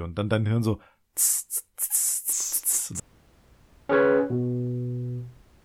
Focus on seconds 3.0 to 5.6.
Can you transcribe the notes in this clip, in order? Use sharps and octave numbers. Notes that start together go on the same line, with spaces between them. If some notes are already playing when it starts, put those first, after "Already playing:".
C#4 G#4 B4 C#5
B2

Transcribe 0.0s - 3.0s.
Und dann dein Hirn so und